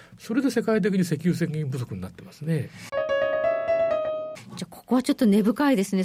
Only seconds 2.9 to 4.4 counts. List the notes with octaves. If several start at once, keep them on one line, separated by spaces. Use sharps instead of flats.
C#5
D#5
C#5
D#5
D#5
E5
E5
E5
D#5
D#5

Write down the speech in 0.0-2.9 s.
それで世界的に石油製品不足になってますね。